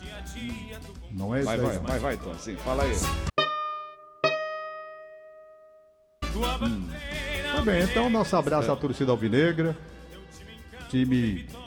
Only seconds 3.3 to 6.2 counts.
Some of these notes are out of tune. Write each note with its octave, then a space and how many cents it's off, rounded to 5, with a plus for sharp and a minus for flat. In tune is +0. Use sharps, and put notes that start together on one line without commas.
D#5 -35
D#5 +10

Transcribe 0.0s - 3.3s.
Não é esse Vai, daí. vai, não. vai, vai, Tom. Sim, fala aí.